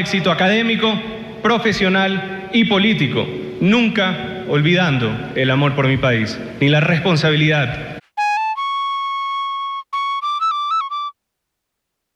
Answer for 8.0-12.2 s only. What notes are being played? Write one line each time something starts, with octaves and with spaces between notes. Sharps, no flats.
G#5
A5
C#6
C#6
D6
E6
D6
E6
C#6
D6